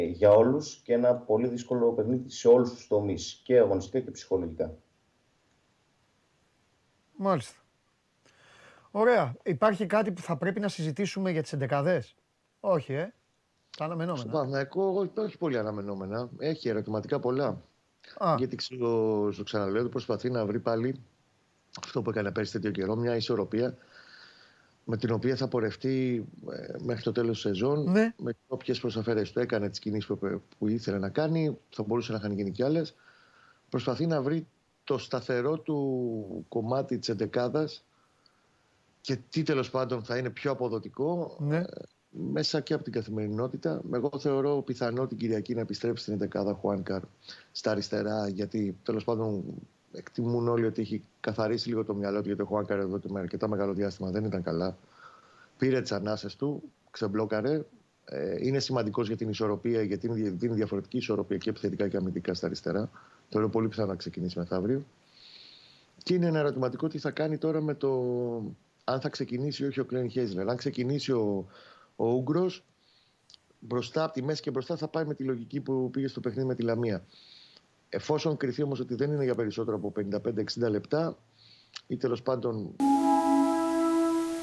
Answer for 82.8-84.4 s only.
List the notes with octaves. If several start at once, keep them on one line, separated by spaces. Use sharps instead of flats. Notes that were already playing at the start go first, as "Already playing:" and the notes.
Already playing: C#4
E4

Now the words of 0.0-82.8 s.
για όλους και ένα πολύ δύσκολο παιχνίδι σε όλους τους τομείς, και αγωνιστικά και ψυχολογικά. Μάλιστα. Ωραία. Υπάρχει κάτι που θα πρέπει να συζητήσουμε για τις εντεκαδές; Όχι, ε. Τα αναμενόμενα. Στον Παναγιακό, όχι πολύ αναμενόμενα. Έχει ερωτηματικά πολλά. Α. Γιατί ξέρω, στο ξαναλέω ότι προσπαθεί να βρει πάλι αυτό που έκανε πέρσι τέτοιο καιρό, μια ισορροπία με την οποία θα πορευτεί ε, μέχρι το τέλος της σεζόν. Ναι. Με όποιες προσαφέρε του έκανε, τις κινήσεις που, που ήθελε να κάνει, θα μπορούσε να είχαν γίνει κι άλλες. Προσπαθεί να βρει το σταθερό του κομμάτι της εντεκάδας και τι τέλος πάντων θα είναι πιο αποδοτικό ναι. Ε, μέσα και από την καθημερινότητα. Εγώ θεωρώ πιθανό την Κυριακή να επιστρέψει στην 11 Χουάνκαρ στα αριστερά, γιατί τέλος πάντων εκτιμούν όλοι ότι έχει καθαρίσει λίγο το μυαλό του γιατί ο Χουάνκαρ εδώ το με αρκετά μεγάλο διάστημα δεν ήταν καλά. Πήρε τις ανάσες του, ξεμπλόκαρε. Ε, είναι σημαντικός για την ισορροπία, γιατί δίνει διαφορετική ισορροπία και επιθετικά και αμυντικά στα αριστερά. Θεωρώ πολύ πιθανό να ξεκινήσει μεθαύριο. Και είναι ένα ερωτηματικό τι θα κάνει τώρα με το αν θα ξεκινήσει ή όχι ο Κλέν Χέζλερ. Αν ξεκινήσει ο, ο Ούγκρος, μπροστά από τη μέση και μπροστά θα πάει με τη λογική που πήγε στο παιχνίδι με τη Λαμία. Εφόσον κριθεί όμως ότι δεν είναι για περισσότερο από 55-60 λεπτά, ή τέλος πάντων